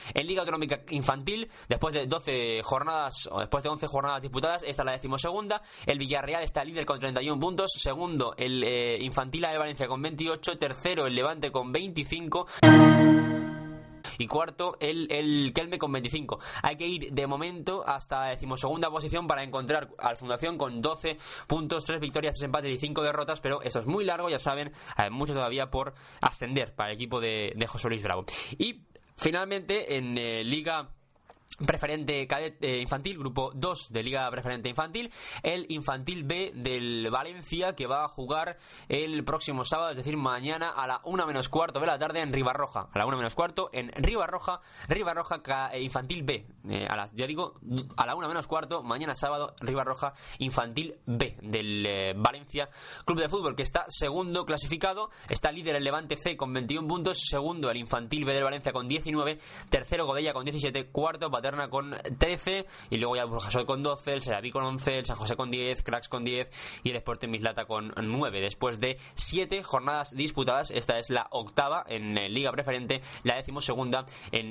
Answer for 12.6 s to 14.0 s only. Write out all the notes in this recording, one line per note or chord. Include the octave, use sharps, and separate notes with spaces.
A#2 D#3 D#4 A#5 G6 B6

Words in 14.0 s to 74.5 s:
Y cuarto, el, el Kelme con 25. Hay que ir de momento hasta la decimosegunda posición para encontrar al Fundación con 12 puntos, 3 victorias, 3 empates y 5 derrotas. Pero esto es muy largo, ya saben, hay mucho todavía por ascender para el equipo de, de José Luis Bravo. Y Finalmente, en eh, Liga preferente cadete infantil, grupo 2 de Liga Preferente Infantil, el Infantil B del Valencia que va a jugar el próximo sábado, es decir, mañana a la 1 menos cuarto de la tarde en Ribarroja. A la 1 menos cuarto en Ribarroja, Ribarroja Infantil B. Eh, a la, ya digo, a la 1 menos cuarto, mañana sábado, Ribarroja Infantil B del eh, Valencia Club de Fútbol que está segundo clasificado, está líder el Levante C con 21 puntos, segundo el Infantil B del Valencia con 19, tercero Godella con 17, cuarto Paterna Con 13 y luego ya Burjasot con 12, el Seraví con 11, el San José con 10, Cracks con 10 y el Sporting Mislata con 9. Después de 7 jornadas disputadas, esta es la octava en Liga Preferente, la decimosegunda en